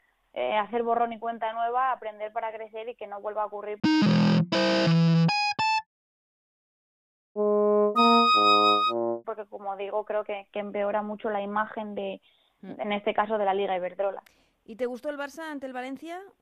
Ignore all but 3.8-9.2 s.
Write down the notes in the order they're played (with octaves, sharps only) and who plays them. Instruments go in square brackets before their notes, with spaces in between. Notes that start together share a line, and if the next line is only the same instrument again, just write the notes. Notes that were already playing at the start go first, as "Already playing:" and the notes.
[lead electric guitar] D#4
E3 G#3
E4 C5
E3
G#5
A5
[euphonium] G#3
[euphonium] A#3 [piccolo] D#6
[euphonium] G#2
A#2